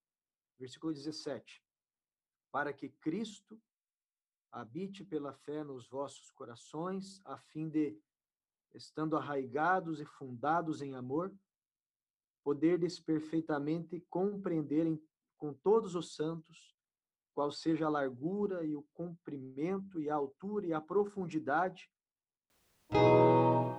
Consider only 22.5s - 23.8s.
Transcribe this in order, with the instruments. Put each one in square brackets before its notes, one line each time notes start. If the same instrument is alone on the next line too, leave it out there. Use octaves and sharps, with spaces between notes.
[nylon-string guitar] B2 G#4 [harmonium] E3 F#3 D#4